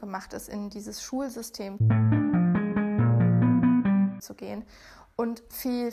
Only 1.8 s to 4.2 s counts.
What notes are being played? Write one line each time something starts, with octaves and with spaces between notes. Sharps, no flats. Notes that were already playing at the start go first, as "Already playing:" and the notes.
Already playing: A2
A3
D4
F3
G#3
G#3
A#2
F3
B3
B3
G3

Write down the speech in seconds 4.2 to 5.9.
zu gehen und viel,